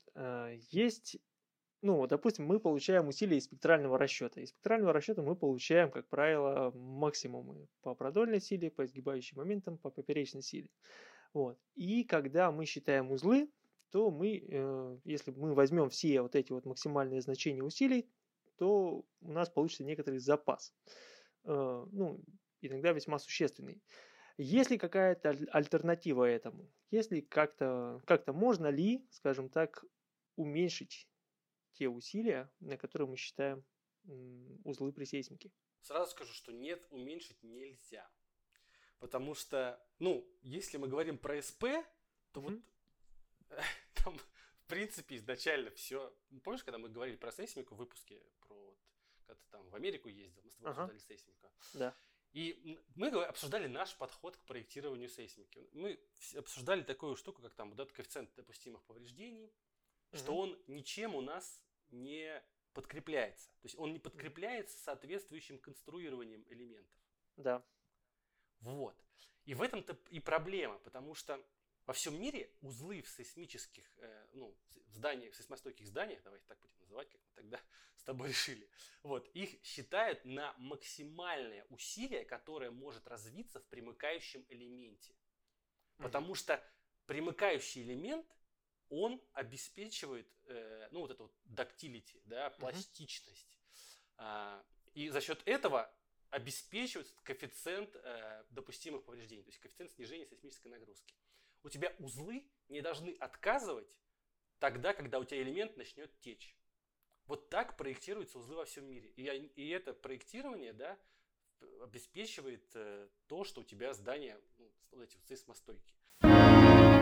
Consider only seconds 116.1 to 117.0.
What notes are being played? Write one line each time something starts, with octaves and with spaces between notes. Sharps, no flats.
A1 F2 A2 C#4 D#4 F4